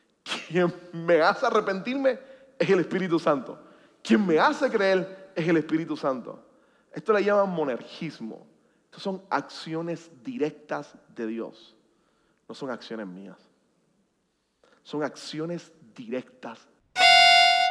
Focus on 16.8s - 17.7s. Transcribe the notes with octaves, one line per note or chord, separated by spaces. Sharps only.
F5 F#5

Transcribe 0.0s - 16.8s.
Quien me hace arrepentirme es el Espíritu Santo. Quien me hace creer es el Espíritu Santo. Esto le llaman monergismo. Estas son acciones directas de Dios. No son acciones mías. Son acciones directas